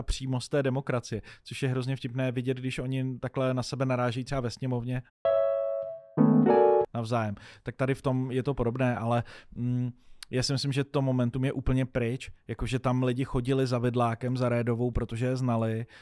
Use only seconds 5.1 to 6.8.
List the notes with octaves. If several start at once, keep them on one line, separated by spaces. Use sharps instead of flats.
C#5 E5
D#3 G#3 A3 B3 C#4
F#4 A4 A#4 D5 G#5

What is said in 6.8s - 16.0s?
navzájem. Tak tady v tom je to podobné, ale mm, já si myslím, že to momentum je úplně pryč, jakože tam lidi chodili za vidlákem, za Rédovou, protože je znali,